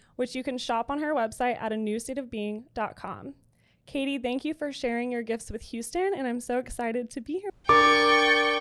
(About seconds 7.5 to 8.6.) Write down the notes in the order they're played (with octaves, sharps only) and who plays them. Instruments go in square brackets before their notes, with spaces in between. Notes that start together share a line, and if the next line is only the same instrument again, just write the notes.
[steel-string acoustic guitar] D4 A#4 [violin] G5 C#6 [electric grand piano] D6 [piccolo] A6